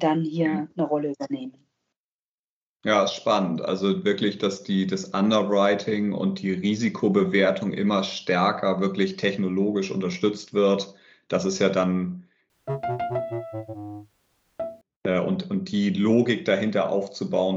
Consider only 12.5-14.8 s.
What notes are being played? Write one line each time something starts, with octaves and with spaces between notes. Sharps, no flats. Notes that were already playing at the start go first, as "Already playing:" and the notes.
C#3 E5
F5
B2
F5
B2
E5
A#2
A2
A2
G#2
E5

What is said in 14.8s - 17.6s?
äh, und, und die Logik dahinter aufzubauen,